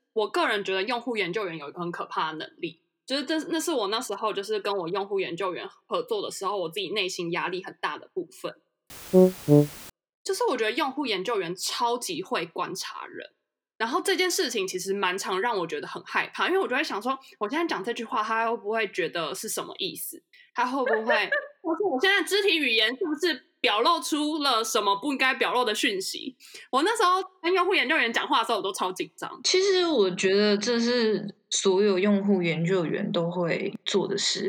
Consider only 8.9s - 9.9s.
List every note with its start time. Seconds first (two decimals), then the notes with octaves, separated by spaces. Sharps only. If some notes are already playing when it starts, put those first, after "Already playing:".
9.14 F#3
9.49 D3